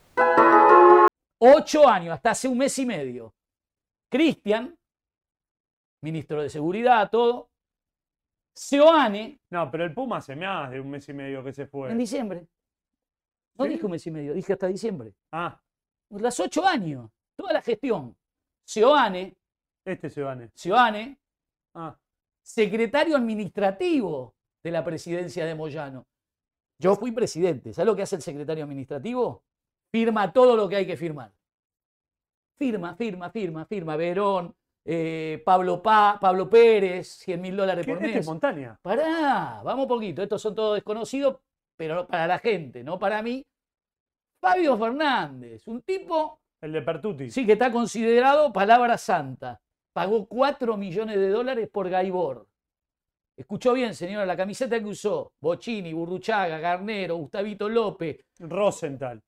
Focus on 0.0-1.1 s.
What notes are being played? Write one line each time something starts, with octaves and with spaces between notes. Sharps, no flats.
B4 E5 G#5
E4 A4 C#5 D#5
G#4
F4 G#4
F4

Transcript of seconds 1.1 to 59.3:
ocho años, hasta hace un mes y medio. Cristian, ministro de Seguridad, todo. Seoane, No, pero el Puma hace más de un mes y medio que se fue. en diciembre. No ¿Sí? dije un mes y medio, dije hasta diciembre. Ah, Las ocho años, toda la gestión. Seoane, Este se van. Ciobane, Ah, secretario administrativo de la presidencia de Moyano. Yo fui presidente. ¿Sabes lo que hace el secretario administrativo? Firma todo lo que hay que firmar. Firma, firma, firma, firma. Verón, eh, Pablo, Pa- Pablo Pérez, 100 mil dólares por Este mes. es montaña. Pará, vamos poquito. Estos son todos desconocidos, pero para la gente, no para mí. Fabio Fernández, un tipo, El de Pertuti. sí, que está considerado palabra santa. Pagó 4 millones de dólares por Gaibor. Escuchó bien, señora, la camiseta que usó, Bocini, Burruchaga, Garnero, Gustavito López, Rosenthal.